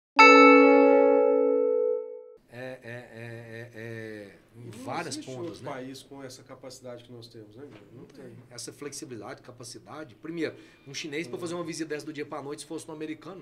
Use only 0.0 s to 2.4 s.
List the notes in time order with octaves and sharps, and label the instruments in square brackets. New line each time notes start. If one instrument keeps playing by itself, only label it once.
[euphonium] C#4 [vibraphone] A4 B4 [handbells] A5 E6 C#7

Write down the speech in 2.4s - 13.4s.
é, é, é, é em não várias pontas. Não né? país com essa capacidade que nós temos, né? Não, não tem. Essa flexibilidade, capacidade. Primeiro, um chinês para fazer uma visita dessa do dia para noite, se fosse um americano,